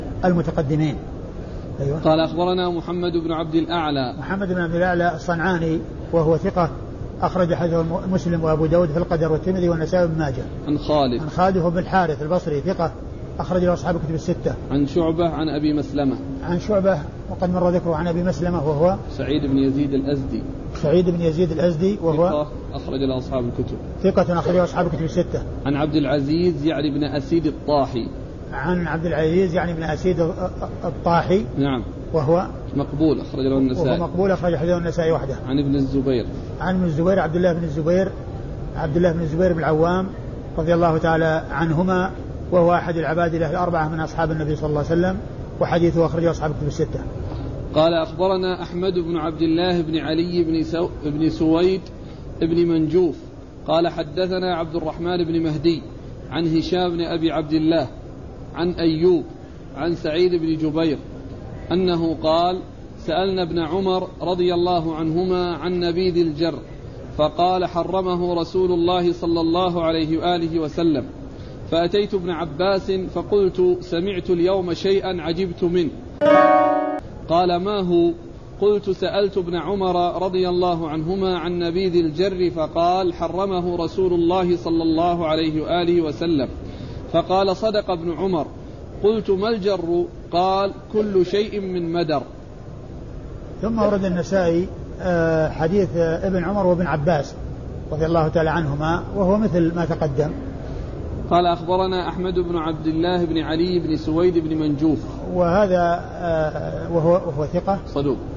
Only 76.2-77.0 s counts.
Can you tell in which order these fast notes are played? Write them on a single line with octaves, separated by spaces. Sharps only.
D4 D#4 C#5 F#4